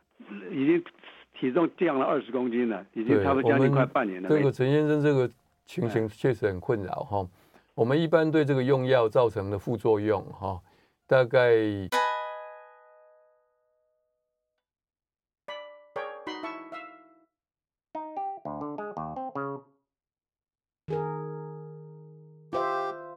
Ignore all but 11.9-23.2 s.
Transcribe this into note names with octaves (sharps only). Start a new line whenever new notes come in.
B4 D#5 G#5 A5
D5 B5
G#4 A#4 C#5 D5 G5
D#4 F#4 B5 C6
E4 E5 A5 C#6
E5 F5 E6
D#4
G4
D2
D3
G#3
D#2
C4
C#3
D#3 G#4 A#4
F4 G4 C5 E5